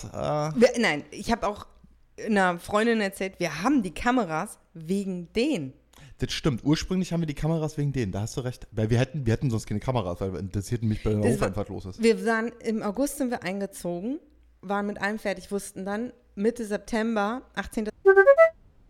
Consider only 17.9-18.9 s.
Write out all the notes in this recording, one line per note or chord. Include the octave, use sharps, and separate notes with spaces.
G4
G4
C#5
E5